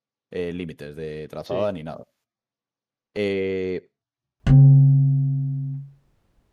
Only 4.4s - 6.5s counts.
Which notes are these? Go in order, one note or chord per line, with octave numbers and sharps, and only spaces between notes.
C#3 C4